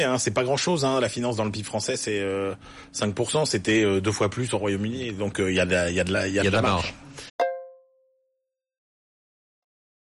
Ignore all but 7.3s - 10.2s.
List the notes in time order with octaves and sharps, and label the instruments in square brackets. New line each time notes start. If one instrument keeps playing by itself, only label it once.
[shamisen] C5 F5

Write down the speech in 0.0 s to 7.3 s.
Hein. C'est pas grand chose. Hein. La finance dans le PIB français, c'est 5%. C'était deux fois plus au Royaume-Uni. Donc il y a de la il y a de la il y a, de la marge. marge.